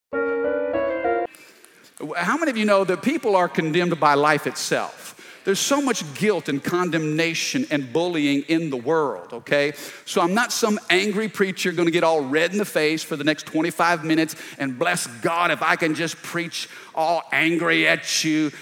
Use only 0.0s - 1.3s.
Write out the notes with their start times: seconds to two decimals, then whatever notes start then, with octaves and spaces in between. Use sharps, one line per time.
0.13 C#4 A#4 C#5
0.44 D4 B4 D5
0.73 E4 C#5 E5
0.89 C5
1.04 F4 A#4 F5